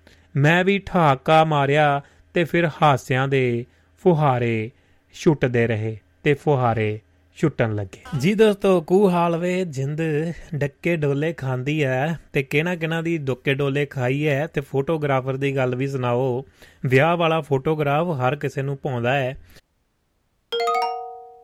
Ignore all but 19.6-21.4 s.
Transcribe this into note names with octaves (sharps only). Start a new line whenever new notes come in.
A#4
F5
D#6
F#5
A#5